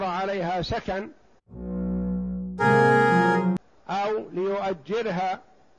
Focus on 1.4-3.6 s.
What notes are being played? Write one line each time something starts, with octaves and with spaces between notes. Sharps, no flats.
B1
C3 G#3 A#3 G#4 A#4
F3 F#3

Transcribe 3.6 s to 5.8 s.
أو ليؤجرها